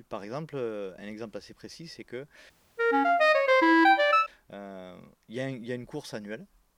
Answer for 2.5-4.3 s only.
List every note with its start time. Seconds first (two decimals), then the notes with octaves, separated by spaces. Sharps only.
2.79 A#4
2.93 C#4
3.05 F5
3.20 D#5
3.35 C#5
3.48 C5
3.62 E4
3.85 G5
3.99 D5
4.13 E6